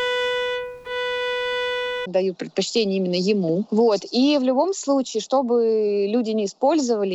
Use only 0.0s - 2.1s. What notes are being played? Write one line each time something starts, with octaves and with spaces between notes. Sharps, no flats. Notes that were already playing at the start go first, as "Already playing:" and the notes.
Already playing: B4
B4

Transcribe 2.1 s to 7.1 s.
даю предпочтение именно ему. Вот. И в любом случае, чтобы люди не использовали,